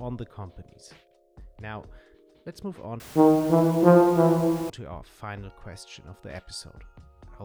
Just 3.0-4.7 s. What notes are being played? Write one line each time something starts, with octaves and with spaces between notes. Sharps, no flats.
D#3
E3
F3
E3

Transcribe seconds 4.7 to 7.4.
to our final question of the episode how